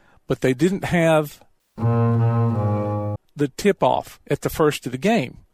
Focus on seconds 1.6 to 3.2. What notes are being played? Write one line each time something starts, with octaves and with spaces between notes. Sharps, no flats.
A#2
A#2
G#2